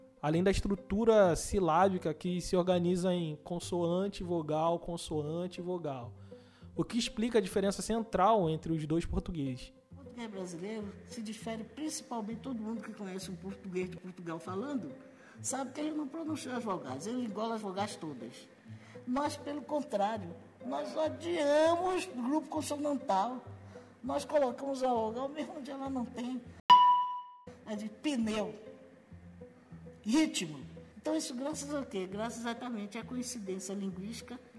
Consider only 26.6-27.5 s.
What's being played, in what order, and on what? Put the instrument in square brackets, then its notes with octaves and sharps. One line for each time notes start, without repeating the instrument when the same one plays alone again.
[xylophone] B5